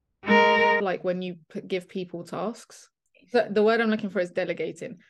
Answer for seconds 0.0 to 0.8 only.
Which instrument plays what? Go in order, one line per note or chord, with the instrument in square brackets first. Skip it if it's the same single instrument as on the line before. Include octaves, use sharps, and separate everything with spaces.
[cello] G#3 A#4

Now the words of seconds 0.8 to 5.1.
like when you p- give people tasks the, the word I'm looking for is delegating.